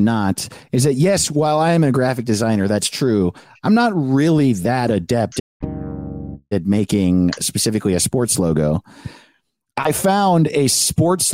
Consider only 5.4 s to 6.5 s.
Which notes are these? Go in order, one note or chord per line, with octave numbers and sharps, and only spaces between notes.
C#2 F#2 D#3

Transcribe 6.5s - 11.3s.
at making specifically a sports logo. I found a sports